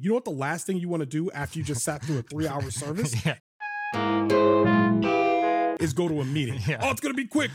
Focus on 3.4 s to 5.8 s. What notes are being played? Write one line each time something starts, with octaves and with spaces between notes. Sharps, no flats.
G#5
G#2 E3 A#3
E3 G#4 C5 C#5
A#2 F#3 G#3 F4
G4 B4 F5 B5
G#3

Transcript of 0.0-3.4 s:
You know what the last thing you want to do after you just sat through a three hour service Yeah.